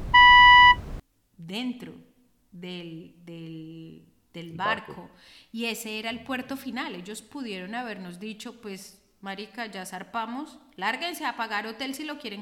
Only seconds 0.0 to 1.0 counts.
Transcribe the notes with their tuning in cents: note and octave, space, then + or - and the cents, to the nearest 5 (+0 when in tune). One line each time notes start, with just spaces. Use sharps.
B5 -5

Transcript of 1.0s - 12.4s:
dentro del, del, del barco. Y ese era el puerto final. Ellos pudieron habernos dicho, pues, Marica, ya zarpamos, lárguense a pagar hotel si lo quieren